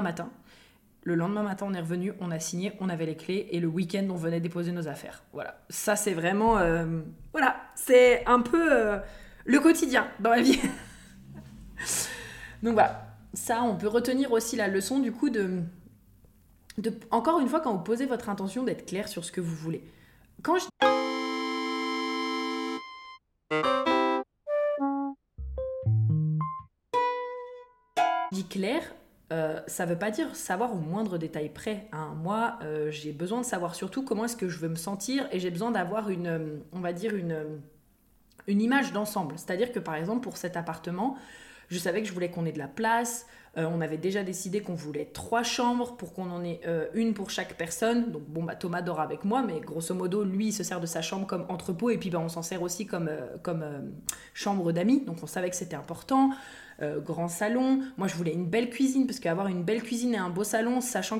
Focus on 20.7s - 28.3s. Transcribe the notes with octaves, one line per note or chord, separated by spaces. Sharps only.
C4 E4 A4 C5 G#5 C6 D#6
D#3
C4 C5 C#5 D6
C4 E4 G4
D5
C#4
C2
C5
A2
D#3
C6
B4
E4 F5 F#5 G#5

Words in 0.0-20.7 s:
matin? Le lendemain matin, on est revenu, on a signé, on avait les clés et le week-end, on venait déposer nos affaires. Voilà. Ça, c'est vraiment. Euh, voilà. C'est un peu euh, le quotidien dans la vie. Donc voilà. Ça, on peut retenir aussi la leçon du coup de. de encore une fois, quand vous posez votre intention, d'être clair sur ce que vous voulez. Quand je